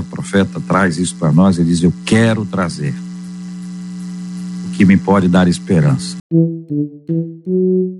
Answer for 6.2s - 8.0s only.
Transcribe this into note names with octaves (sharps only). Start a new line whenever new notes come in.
E3
D3
E3
F#3